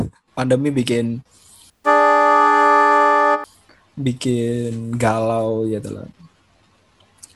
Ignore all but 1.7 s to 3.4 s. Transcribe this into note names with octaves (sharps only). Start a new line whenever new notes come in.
D4 G#4 D5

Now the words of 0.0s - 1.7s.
pandemi bikin